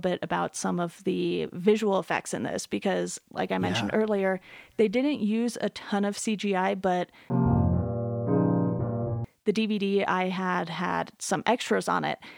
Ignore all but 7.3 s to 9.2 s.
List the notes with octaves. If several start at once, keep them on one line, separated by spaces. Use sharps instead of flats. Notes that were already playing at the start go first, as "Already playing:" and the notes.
Already playing: C3 F3 A#3 C#4 G4
F2 G#2
G2 A#2
C#3 F3 G#3 D#4
G2 A#2
A#2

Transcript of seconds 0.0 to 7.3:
bit about some of the visual effects in this because, like I mentioned Yeah. earlier, they didn't use a ton of CGI, but